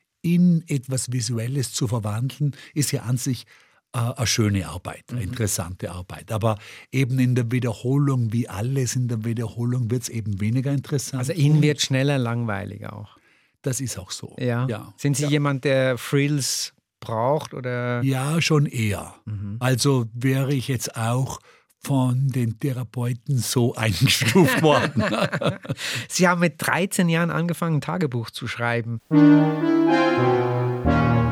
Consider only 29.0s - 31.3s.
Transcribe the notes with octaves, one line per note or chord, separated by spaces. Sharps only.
D#3 D4
E4
C4 F4 G5 G#5
B2
D#2 A#2 C#4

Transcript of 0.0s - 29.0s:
in etwas Visuelles zu verwandeln, ist ja an sich äh, eine schöne Arbeit, eine interessante Arbeit. Aber eben in der Wiederholung, wie alles in der Wiederholung, wird es eben weniger interessant. Also Ihnen wird schneller langweilig auch. das ist auch so. Ja. ja. Sind Sie ja. jemand, der Frills braucht oder? Ja, schon eher. Also wäre ich jetzt auch von den Therapeuten so eingestuft worden. Sie haben mit 13 Jahren angefangen, ein Tagebuch zu schreiben.